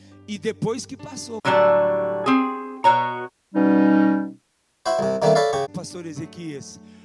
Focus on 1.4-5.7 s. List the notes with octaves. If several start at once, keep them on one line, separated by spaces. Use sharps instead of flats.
A2 D3 F#3 G3 D5 A5
C4 G#4
B2 F#4 C#5 A#5
B2 G3 C#4 D#4
E4 F#4 C5
C2 C3
C3 D#3 G3 A3 A#3 D4
A4 B4 C#5 D5 F5
C#3 G4 C#6